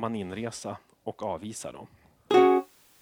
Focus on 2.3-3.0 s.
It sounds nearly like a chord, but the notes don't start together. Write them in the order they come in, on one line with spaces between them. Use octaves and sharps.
G#4 F#4 C#4